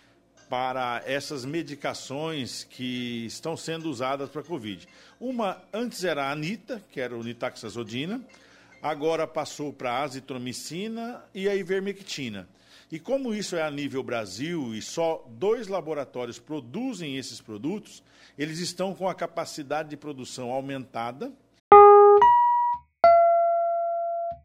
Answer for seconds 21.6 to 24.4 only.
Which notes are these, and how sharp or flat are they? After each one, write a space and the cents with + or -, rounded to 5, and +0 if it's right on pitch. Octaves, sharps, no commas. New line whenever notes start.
G#4 -25
B5 -45
F5 -45